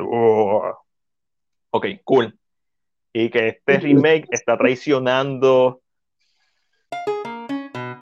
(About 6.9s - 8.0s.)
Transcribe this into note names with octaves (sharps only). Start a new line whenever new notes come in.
F5
G#4
A#3
C#4
B2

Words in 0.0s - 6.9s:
uh. Ok, cool. Y que este remake está traicionando.